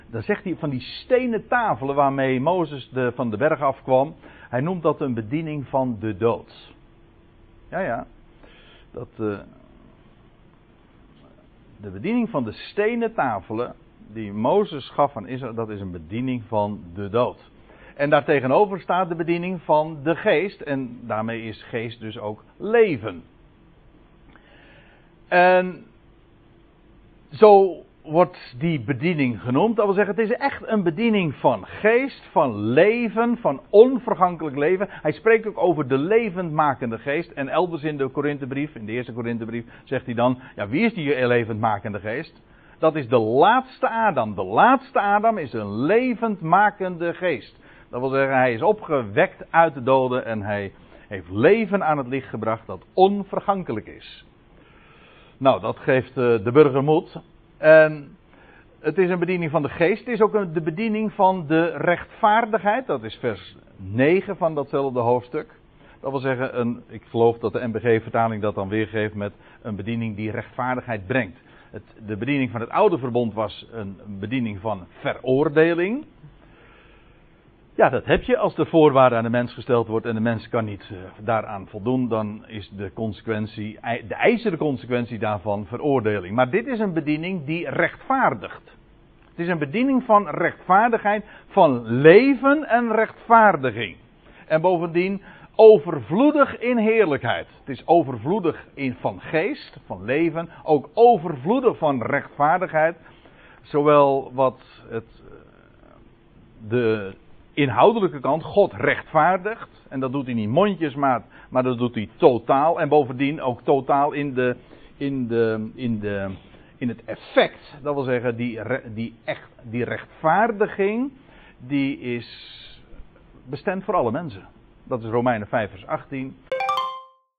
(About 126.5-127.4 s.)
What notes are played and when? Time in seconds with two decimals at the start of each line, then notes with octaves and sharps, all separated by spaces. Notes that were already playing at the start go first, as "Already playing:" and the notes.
126.52 C5
126.60 G5
126.69 D6
126.77 C6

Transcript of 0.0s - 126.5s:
Dan zegt hij van die stenen tafelen waarmee Mozes de, van de berg afkwam. Hij noemt dat een bediening van de dood. Ja, ja. Dat, uh, de bediening van de stenen tafelen die Mozes gaf aan Israël, dat is een bediening van de dood. En daartegenover staat de bediening van de geest. En daarmee is geest dus ook leven. En zo wordt die bediening genoemd. Dat wil zeggen, het is echt een bediening van geest, van leven, van onvergankelijk leven. Hij spreekt ook over de levendmakende geest. En elders in de Korinthebrief, in de eerste Korinthebrief, zegt hij dan: Ja, wie is die levendmakende geest? Dat is de laatste Adam. De laatste Adam is een levendmakende geest. Dat wil zeggen, hij is opgewekt uit de doden en hij heeft leven aan het licht gebracht dat onvergankelijk is. Nou, dat geeft eh, de burger moed. En het is een bediening van de geest. Het is ook de bediening van de rechtvaardigheid. Dat is vers 9 van datzelfde hoofdstuk. Dat wil zeggen, een, ik geloof dat de NBG-vertaling dat dan weergeeft met een bediening die rechtvaardigheid brengt. Het, de bediening van het oude verbond was een bediening van veroordeling. Ja, dat heb je als de voorwaarde aan de mens gesteld wordt en de mens kan niet uh, daaraan voldoen, dan is de consequentie, de ijzeren consequentie daarvan veroordeling. Maar dit is een bediening die rechtvaardigt. Het is een bediening van rechtvaardigheid, van leven en rechtvaardiging. En bovendien overvloedig in heerlijkheid. Het is overvloedig in van geest, van leven, ook overvloedig van rechtvaardigheid. Zowel wat het, eh, de inhoudelijke kant, God rechtvaardigt. En dat doet hij niet mondjesmaat, maar dat doet hij totaal. En bovendien ook totaal in, de, in, de, in, de, in het effect. Dat wil zeggen, die, die, echt, die rechtvaardiging, die is bestemd voor alle mensen. Dat is Romeinen 5 vers 18.